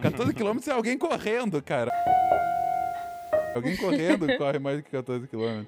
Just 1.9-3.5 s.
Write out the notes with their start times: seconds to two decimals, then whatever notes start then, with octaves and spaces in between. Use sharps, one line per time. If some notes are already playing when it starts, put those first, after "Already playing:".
Already playing: F5
2.07 F#5
2.31 F5
3.33 D#5